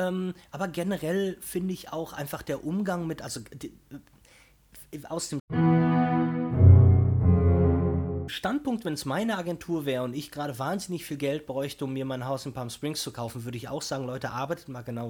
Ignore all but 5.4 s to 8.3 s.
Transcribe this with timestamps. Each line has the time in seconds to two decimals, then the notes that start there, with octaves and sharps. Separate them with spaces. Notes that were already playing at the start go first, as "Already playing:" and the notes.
5.53 E3 B3
6.50 F1 F#2 B2
7.21 F2 C#3